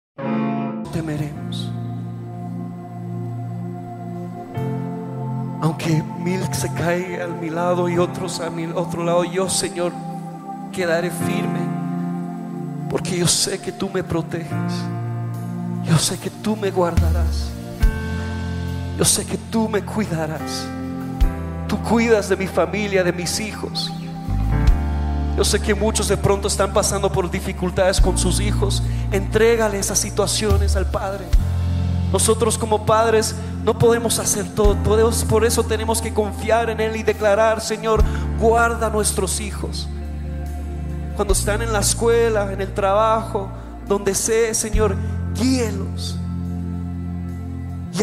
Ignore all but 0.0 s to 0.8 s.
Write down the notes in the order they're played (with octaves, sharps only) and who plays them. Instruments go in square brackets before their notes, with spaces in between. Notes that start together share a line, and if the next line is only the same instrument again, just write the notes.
[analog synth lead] C#3 [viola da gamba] E3 F3 A3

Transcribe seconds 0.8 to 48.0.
temeremos. Aunque mil se caiga a mi lado y otros a mi otro lado, yo, Señor, quedaré firme. Porque yo sé que tú me proteges. Yo sé que tú me guardarás. Yo sé que tú me cuidarás. Tú cuidas de mi familia, de mis hijos. Yo sé que muchos de pronto están pasando por dificultades con sus hijos. Entrégale esas situaciones al Padre. Nosotros como padres no podemos hacer todo. Por eso tenemos que confiar en Él y declarar, Señor, guarda a nuestros hijos. Cuando están en la escuela, en el trabajo, donde sea, Señor, guíelos. Y